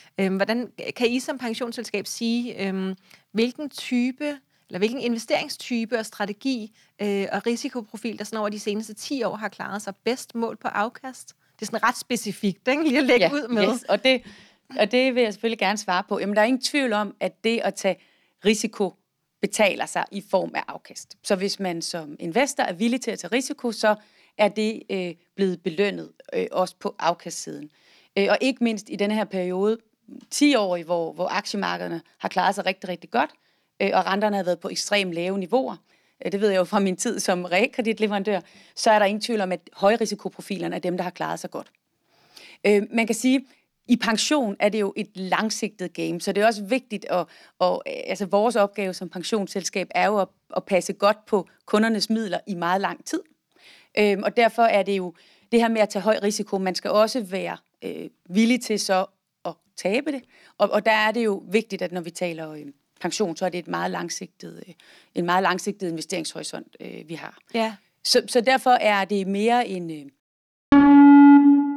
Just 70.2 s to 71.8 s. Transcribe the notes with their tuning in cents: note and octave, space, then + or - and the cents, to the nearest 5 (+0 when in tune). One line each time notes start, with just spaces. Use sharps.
C#4 +45